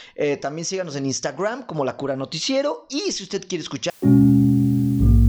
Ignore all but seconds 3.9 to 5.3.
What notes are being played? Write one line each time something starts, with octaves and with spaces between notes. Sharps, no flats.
B2 G#3 C#4 F#4
A#1 G#2 F3 A#3